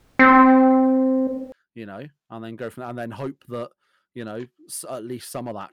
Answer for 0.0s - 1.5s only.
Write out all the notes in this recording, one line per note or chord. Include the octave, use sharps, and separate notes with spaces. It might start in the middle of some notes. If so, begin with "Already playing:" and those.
C4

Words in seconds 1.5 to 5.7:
you know, and then go from there and then hope that you know at least some of that